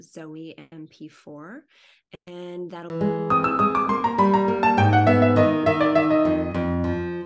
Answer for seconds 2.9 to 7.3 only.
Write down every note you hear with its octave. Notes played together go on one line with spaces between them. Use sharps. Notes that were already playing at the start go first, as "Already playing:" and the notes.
Already playing: E3
G#3
C4 D#6
E6
G#3 D#6
D6
A#3 C6
A#5
G3 B5
A#5
A#3
A5
G#2 G5
F#5
B3 E5
E5
D#3 D#5
D#3 E5
D5
D#3 E5
D#5
F2
F2
F3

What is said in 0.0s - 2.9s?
Zoe MP4. And that'll